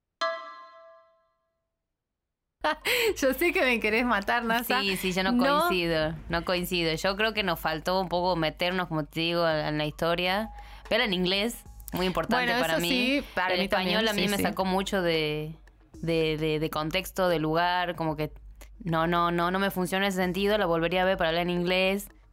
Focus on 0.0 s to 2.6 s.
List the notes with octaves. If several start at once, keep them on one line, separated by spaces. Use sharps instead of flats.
E5 C6 D6 E6 G#6 B6